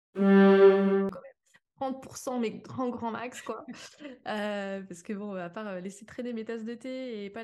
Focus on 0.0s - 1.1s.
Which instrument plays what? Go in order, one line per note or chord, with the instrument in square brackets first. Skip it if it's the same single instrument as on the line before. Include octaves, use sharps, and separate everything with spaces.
[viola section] G3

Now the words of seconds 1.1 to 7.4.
Quand même 30%, mais grand, grand max, quoi. Euh, parce que bon, à part euh, laisser traîner mes tasses de thé et pas